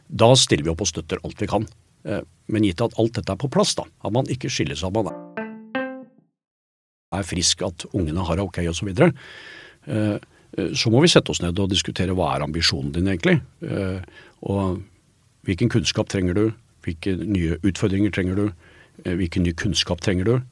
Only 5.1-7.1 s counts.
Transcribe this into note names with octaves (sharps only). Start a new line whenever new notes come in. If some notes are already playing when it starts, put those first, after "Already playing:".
Already playing: F3 D4
A3
C4